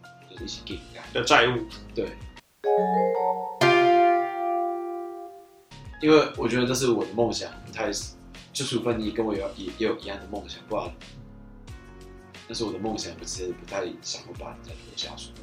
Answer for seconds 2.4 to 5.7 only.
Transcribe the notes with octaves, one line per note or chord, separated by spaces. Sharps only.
G#4 C#5 D#5 F#5 G#5
F#3 A4 G#5
A#4 C5
C#5 F#5 A5 A#5
F4 G4 F5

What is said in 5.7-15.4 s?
因为我觉得这是我的梦想，不太，就除非你跟我有也也有一样的梦想，不然，但是我的梦想，我其实不太想会把人家拖下水。